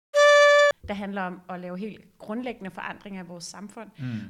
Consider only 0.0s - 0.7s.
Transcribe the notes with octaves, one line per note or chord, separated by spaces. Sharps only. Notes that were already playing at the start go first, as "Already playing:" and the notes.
D5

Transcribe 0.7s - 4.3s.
der handler om at lave helt grundlæggende forandringer i vores samfund, mm.